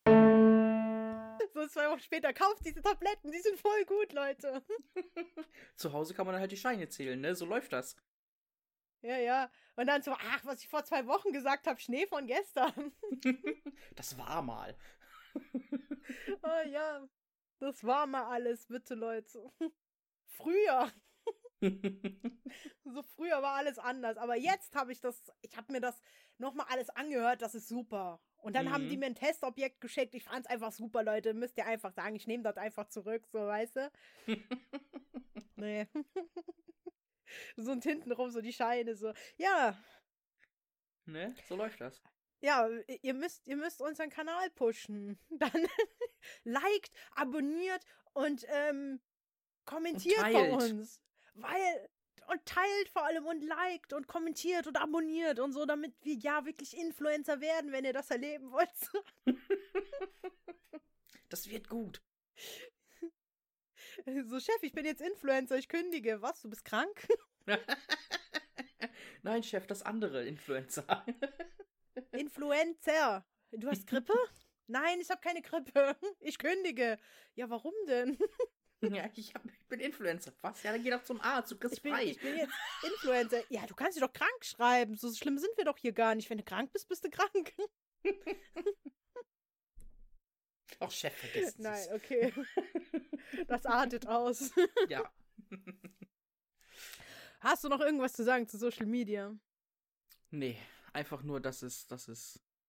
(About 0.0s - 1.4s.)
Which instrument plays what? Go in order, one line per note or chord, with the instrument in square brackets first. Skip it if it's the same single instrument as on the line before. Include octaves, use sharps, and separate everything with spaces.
[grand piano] A3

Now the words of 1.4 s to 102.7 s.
So zwei Wochen später, kauft diese Tabletten, die sind voll gut, Leute. Zu Hause kann man halt die Scheine zählen, ne, so läuft das. Ja, ja. Und dann so, ach, was ich vor zwei Wochen gesagt habe, Schnee von gestern. das war mal. oh ja, das war mal alles, bitte, Leute. Früher. So früher war alles anders, aber jetzt habe ich das, ich habe mir das nochmal alles angehört, das ist super. Und dann mhm. haben die mhm. mir ein Testobjekt geschickt. Ich fand's einfach super, Leute. Müsst ihr einfach sagen, ich nehme das einfach zurück, so, weißt du? nee. so und hintenrum so die Scheine, so. Ja. Ne, so läuft das. Ja, ihr müsst, ihr müsst unseren Kanal pushen. Dann liked, abonniert und ähm, kommentiert und bei uns. Weil, und teilt vor allem und liked und kommentiert und abonniert und so, damit wir ja wirklich Influencer werden, wenn ihr das erleben wollt. das wird gut. So, Chef, ich bin jetzt Influencer, ich kündige. Was? Du bist krank? Nein, Chef, das andere Influencer. Influencer. Du hast Grippe? Nein, ich habe keine Grippe. Ich kündige. Ja, warum denn? Ja, ich, hab, ich bin Influencer. Was? Ja, dann geh doch zum Arzt, du kriegst ich bin, frei. Ich bin jetzt Influencer. Ja, du kannst dich doch krank schreiben. So schlimm sind wir doch hier gar nicht. Wenn du krank bist, bist du krank. Ach, Chef, vergiss Nein, okay. Das artet aus. Ja. Hast du noch irgendwas zu sagen zu Social Media? Nee, einfach nur, dass es, dass es